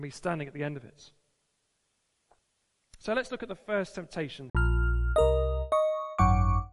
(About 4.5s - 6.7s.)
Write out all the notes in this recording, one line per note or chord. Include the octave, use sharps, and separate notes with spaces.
A#1 F6
C2 A#4 D#5
D#5 C#6
G#1 F#2 F#5 C#6 D6